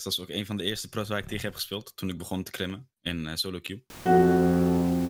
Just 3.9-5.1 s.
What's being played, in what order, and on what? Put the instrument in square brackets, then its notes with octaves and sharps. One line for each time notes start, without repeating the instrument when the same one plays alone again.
[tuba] F2 [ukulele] F#4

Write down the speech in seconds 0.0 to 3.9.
Dat is ook een van de eerste pros waar ik tegen heb gespeeld toen ik begon te klimmen in eh, solo queue.